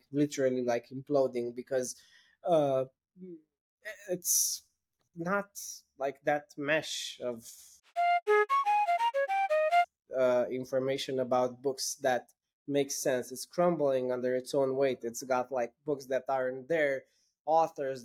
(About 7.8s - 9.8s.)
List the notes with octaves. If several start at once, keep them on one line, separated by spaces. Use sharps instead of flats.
F5
G#4
C#6
G#5
F5
A#5
C#5
G5
D#5
F5